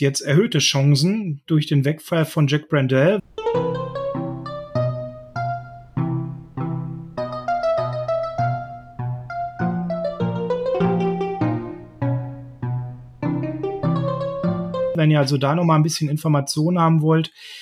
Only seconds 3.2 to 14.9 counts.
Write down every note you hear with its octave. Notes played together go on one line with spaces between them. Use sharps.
A4
A#4
C3 E3 B4
C5
C#5
C3 E3
D5
B2 D#5
B2 F5
C3 E3
C3 E3
B2 D#5
D#5
F5
E5
B2 D#5
D#5
E5
E5
B2 F5
B2
F5
A#2 F3 F#5
E5
D5
A#2 F3 A#4
A#4
B4
C5
F#4
A#2 F3 G4
G4
G4
A#2 F3 D#4
B2 C#4
B2
C3 E3 D4
D#4
G4
C3 E3 D5
C#5
C5
C#5
A2 F3 D5
C5